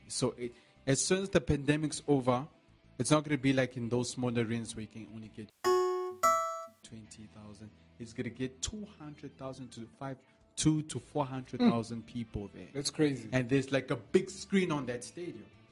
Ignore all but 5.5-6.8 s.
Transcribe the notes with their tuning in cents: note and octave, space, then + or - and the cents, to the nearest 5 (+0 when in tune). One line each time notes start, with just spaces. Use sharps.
F#4 -20 G#5 +40
E5 +0 D6 -30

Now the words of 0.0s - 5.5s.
So it, as soon as the pandemic's over, it's not going to be like in those small arenas where you can only get